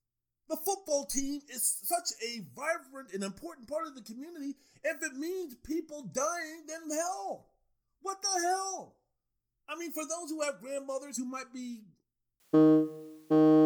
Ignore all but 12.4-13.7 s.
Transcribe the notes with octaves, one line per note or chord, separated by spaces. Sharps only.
D#3
D#3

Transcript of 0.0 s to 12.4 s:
The football team is such a vibrant and important part of the community. If it means people dying, then hell. What the hell? I mean, for those who have grandmothers who might be